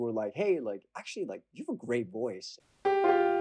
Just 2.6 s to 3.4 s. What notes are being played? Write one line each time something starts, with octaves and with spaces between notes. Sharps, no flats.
G4
F4
G4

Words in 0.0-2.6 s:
were like hey like actually like you have a great voice